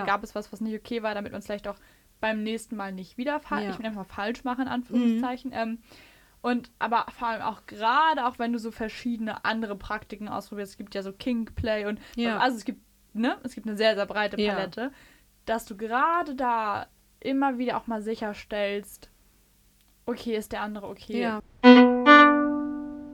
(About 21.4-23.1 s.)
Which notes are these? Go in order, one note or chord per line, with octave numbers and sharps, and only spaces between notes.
B3
D4